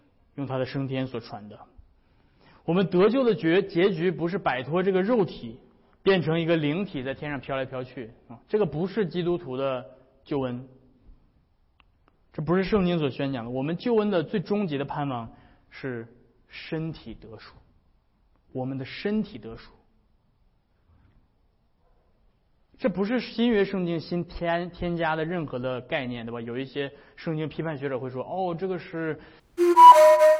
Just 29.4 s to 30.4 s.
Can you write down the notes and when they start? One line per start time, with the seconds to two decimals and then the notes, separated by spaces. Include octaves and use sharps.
29.59 F4
29.76 B5
29.94 D#5
30.20 D#5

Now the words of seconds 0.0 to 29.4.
用他的升天所传的。我们得救的结结局不是摆脱这个肉体，变成一个灵体在天上飘来飘去啊！这个不是基督徒的救恩，这不是圣经所宣讲的。我们救恩的最终极的盼望是身体得赎，我们的身体得赎。这不是新约圣经新添添加的任何的概念，对吧？有一些圣经批判学者会说，哦，这个是